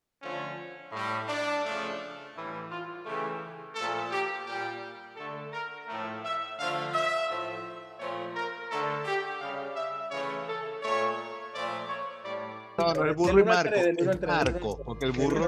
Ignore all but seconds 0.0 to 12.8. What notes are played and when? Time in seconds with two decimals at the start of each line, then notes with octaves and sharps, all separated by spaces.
0.21 D3 F3 A3 C#4
0.92 A2 G3
1.27 D4
1.63 C#3 F3 A3
2.34 A2 E3 G3 E4
2.68 F4
3.04 C#3 E3 A3 G4
3.75 A#2 F3 A3 A4
4.10 G4
4.45 A#2 G3 G4
5.16 D3 A3 A4
5.51 A#4
5.86 A2 F3 A3
6.22 E5
6.57 D3 F3 A3 F5
6.92 E5
7.28 A2 F3 A3
7.98 A#2 F3 A3 C#5
8.34 A#4
8.69 D3 A3 A4
9.05 G4
9.39 C#3 G3 F5
9.75 E5
10.10 C#3 E3 A3 C#5
10.46 A4
10.81 A#2 A3 C#5
11.52 A#2 F3 A3 D5
11.87 C#5
12.23 A2 G3 D5